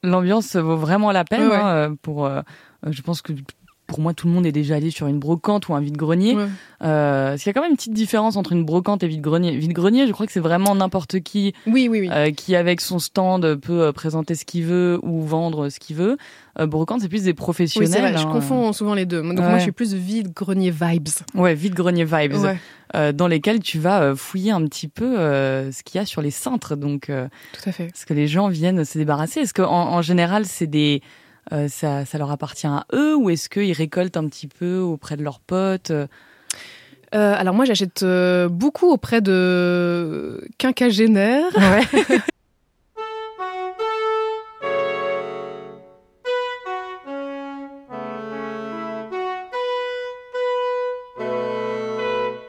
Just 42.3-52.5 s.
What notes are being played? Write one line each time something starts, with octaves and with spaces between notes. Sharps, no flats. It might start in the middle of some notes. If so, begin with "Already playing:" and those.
A4
F#4
A4
C#3 F#3 A3 C#5
B4
F#4
C#4
C#3 A3 B3
C#4
E4
F#4
B4
B4
B2 A3 B4
B4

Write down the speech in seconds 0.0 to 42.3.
l'ambiance vaut vraiment la peine. Ouais, hein, euh, pour, euh, je pense que pour moi, tout le monde est déjà allé sur une brocante ou un vide-grenier. Ouais. Euh, parce qu'il y a quand même une petite différence entre une brocante et vide-grenier? Vide-grenier, je crois que c'est vraiment n'importe qui Oui, oui, oui. euh, qui, avec son stand, peut euh, présenter ce qu'il veut ou vendre ce qu'il veut. Euh, brocante, c'est plus des Oui, professionnels. c'est vrai, je hein. confonds souvent les deux. Donc moi, je suis plus vide-grenier vibes. Ouais, vide-grenier vibes, Ouais, euh, dans lesquels tu vas fouiller un petit peu euh, ce qu'il y a sur les cintres. Donc, euh, tout à fait. est-ce que les gens viennent se débarrasser Est-ce qu'en en général, c'est des euh, ça, ça leur appartient à eux ou est-ce qu'ils récoltent un petit peu auprès de leurs potes euh? Euh, alors moi, j'achète euh, beaucoup auprès de quinquagénaires